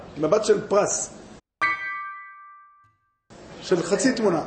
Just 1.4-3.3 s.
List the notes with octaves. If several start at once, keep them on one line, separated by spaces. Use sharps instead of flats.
D6 G6 B6 C#7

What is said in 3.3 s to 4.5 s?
של חצי תמונה.